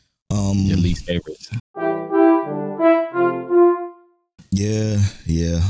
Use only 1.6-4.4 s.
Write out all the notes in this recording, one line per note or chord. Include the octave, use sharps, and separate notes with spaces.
A2 E3 G3 E4 G4
E4 G4
D3 G3 D4
E4
C3 F3 A3 F4
F4